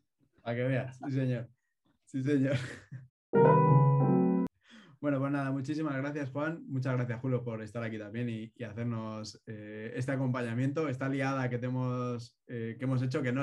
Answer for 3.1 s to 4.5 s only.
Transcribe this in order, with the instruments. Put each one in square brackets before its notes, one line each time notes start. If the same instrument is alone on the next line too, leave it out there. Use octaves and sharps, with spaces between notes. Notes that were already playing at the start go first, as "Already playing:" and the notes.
[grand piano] C3 D#3 G3 A#4
B4
C#3
F#3 A3 C4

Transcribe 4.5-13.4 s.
Bueno, pues nada, muchísimas gracias Juan, muchas gracias Julio por estar aquí también y, y hacernos eh, este acompañamiento, esta liada que, te hemos, eh, que hemos hecho que no